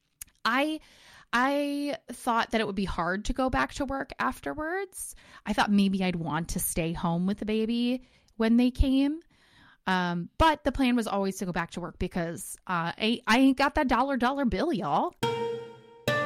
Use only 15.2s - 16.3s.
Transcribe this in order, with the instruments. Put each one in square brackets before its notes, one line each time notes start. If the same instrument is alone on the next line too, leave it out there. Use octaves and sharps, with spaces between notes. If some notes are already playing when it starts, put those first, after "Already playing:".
[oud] A#4
D4